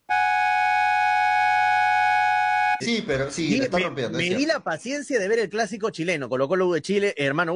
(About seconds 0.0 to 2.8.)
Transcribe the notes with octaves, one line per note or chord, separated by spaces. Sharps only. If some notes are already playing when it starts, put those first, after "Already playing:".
F#5 G#5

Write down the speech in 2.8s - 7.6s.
sí, pero sí, Sí, la está me, rompiendo. di la paciencia de ver el clásico chileno, colocó la U de Chile, hermano,